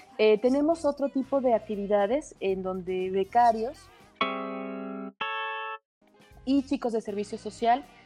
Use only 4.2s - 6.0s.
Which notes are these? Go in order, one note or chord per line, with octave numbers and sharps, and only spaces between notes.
G3 C4 G#4 E5 C#6
A4 C#5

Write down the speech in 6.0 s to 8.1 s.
y chicos de servicio social,